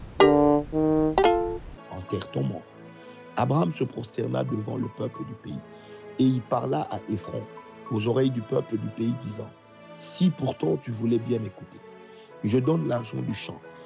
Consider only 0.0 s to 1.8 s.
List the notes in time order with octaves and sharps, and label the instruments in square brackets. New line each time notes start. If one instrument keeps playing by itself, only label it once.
[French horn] D3 [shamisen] G4 A#4
[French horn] D#3
[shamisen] G4
F4 A4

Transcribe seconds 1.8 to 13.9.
Enterre ton mort. Abraham se prosterna devant le peuple du pays, et il parla à Ephron, aux oreilles du peuple du pays, disant, Si pourtant tu voulais bien m'écouter, je donne l'argent du champ,